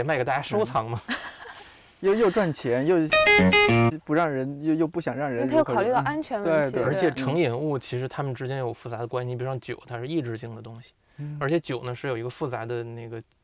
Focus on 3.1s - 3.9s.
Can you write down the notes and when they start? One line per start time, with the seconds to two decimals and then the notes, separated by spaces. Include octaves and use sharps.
3.13 D#5
3.27 G#4
3.39 F#2
3.53 G#4
3.69 A#2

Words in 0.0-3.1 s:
卖给大家收藏吗？又又赚钱，又